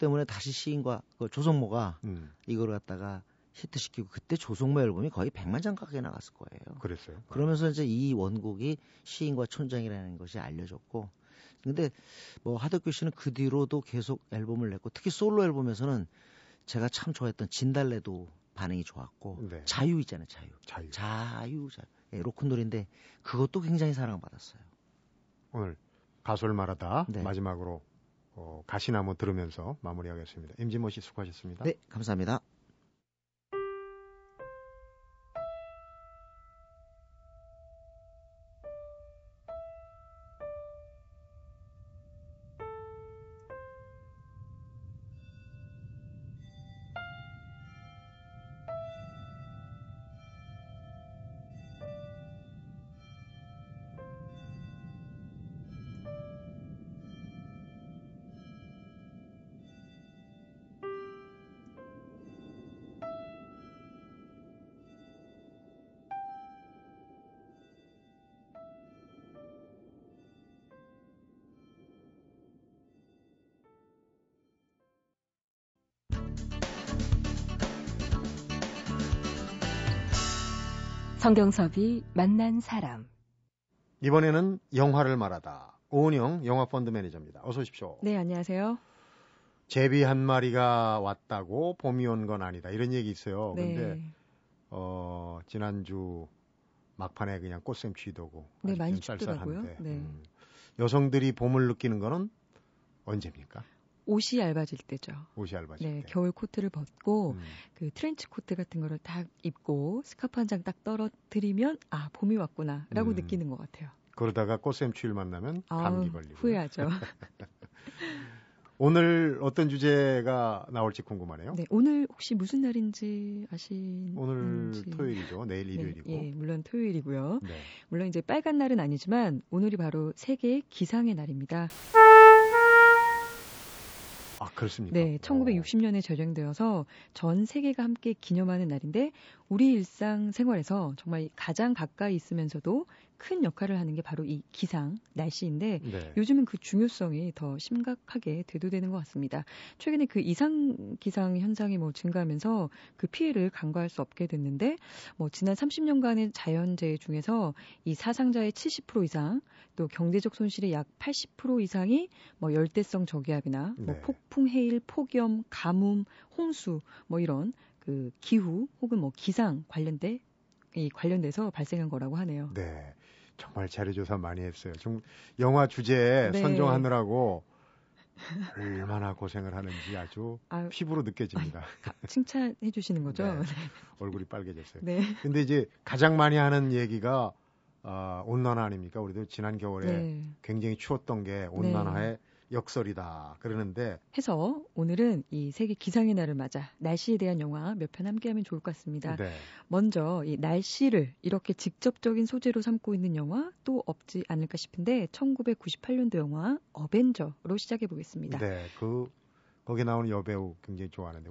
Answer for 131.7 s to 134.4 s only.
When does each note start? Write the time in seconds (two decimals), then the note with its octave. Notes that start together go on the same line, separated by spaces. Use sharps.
131.96 A4
132.53 A#4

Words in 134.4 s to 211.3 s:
아, 그렇습니까? 네, 1960년에 제정되어서 전 세계가 함께 기념하는 날인데 우리 일상 생활에서 정말 가장 가까이 있으면서도 큰 역할을 하는 게 바로 이 기상, 날씨인데 네. 요즘은 그 중요성이 더 심각하게 대두되는 것 같습니다. 최근에 그 이상 기상 현상이 뭐 증가하면서 그 피해를 간과할 수 없게 됐는데 뭐 지난 30년간의 자연재해 중에서 이 사상자의 70% 이상 또 경제적 손실의 약80% 이상이 뭐 열대성 저기압이나 뭐 네. 뭐 폭풍 해일, 폭염, 가뭄, 홍수 뭐 이런 그 기후 혹은 뭐 기상 관련돼 이 관련돼서 발생한 거라고 하네요. 네. 정말 자료 조사 많이 했어요. 좀 영화 주제 네. 선정하느라고 얼마나 고생을 하는지 아주 아유, 피부로 느껴집니다. 아유, 칭찬해 주시는 거죠? 네. 네. 얼굴이 빨개졌어요. 네. 근데 이제 가장 많이 하는 얘기가 어, 온난화 아닙니까? 우리도 지난 겨울에 네. 굉장히 추웠던 게 온난화에 네. 역설이다 그러는데 해서 오늘은 이 세계 기상의 날을 맞아 날씨에 대한 영화 몇편 함께하면 좋을 것 같습니다. 네. 먼저 이 날씨를 이렇게 직접적인 소재로 삼고 있는 영화 또 없지 않을까 싶은데 1998년도 영화 어벤져로 시작해 보겠습니다. 네, 그 거기 나오는 여배우 굉장히 좋아하는데